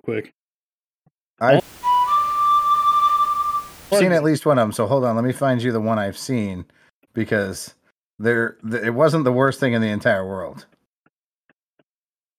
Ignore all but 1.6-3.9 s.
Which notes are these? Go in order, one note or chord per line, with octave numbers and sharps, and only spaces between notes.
B5
D6